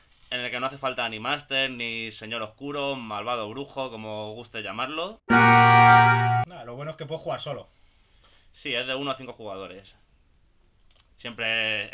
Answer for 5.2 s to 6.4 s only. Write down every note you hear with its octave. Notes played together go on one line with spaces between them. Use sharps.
A#2 F#4 G4 A#4 F#5 G#5